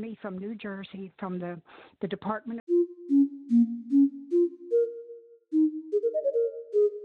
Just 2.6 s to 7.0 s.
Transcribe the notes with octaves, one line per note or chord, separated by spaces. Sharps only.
F4
C#4
A#3
C#4
F4
A#4
D#4
G#4
A#4
D#5
C#5
A#4
G#4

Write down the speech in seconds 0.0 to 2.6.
me from New Jersey, from the, the Department